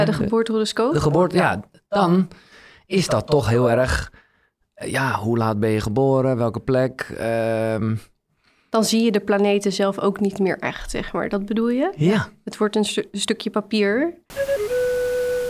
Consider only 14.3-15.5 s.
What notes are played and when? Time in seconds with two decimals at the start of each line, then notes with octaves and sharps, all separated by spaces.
14.36 C#5
14.47 C#5
14.58 G#4
14.69 B4